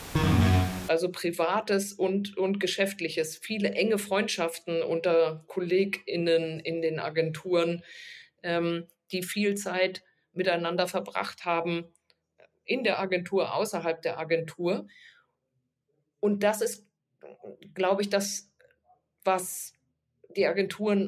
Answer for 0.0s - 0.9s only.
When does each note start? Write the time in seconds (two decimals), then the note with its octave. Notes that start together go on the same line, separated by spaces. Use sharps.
0.15 D#3
0.23 F#2
0.31 A#2
0.40 F#2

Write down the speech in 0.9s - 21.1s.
also privates und, und geschäftliches, viele enge Freundschaften unter KollegInnen in den Agenturen, ähm, die viel Zeit miteinander verbracht haben, in der Agentur, außerhalb der Agentur. Und das ist, glaube ich, das, was die Agenturen